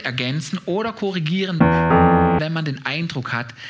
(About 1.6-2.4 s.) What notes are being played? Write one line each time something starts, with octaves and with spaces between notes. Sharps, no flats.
E2
F2